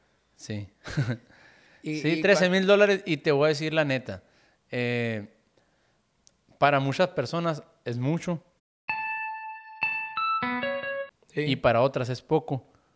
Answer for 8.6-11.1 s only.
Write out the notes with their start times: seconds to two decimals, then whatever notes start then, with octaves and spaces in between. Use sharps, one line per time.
8.89 A5
9.83 A5
10.17 E6
10.43 B3
10.63 C#5
10.83 C#5